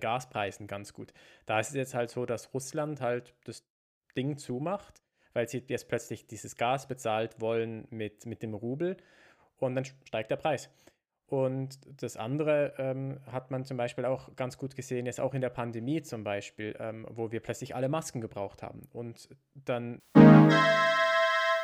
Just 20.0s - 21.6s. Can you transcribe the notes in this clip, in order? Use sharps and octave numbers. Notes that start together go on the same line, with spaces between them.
D#3 G#3 A#3 C#4 D#4
E5 C6 G6 G#6 A#6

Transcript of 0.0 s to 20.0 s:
Gaspreisen ganz gut. Da ist es jetzt halt so, dass Russland halt das Ding zumacht, weil sie jetzt plötzlich dieses Gas bezahlt wollen mit, mit dem Rubel und dann steigt der Preis. Und das andere ähm, hat man zum Beispiel auch ganz gut gesehen, jetzt auch in der Pandemie zum Beispiel, ähm, wo wir plötzlich alle Masken gebraucht haben. Und dann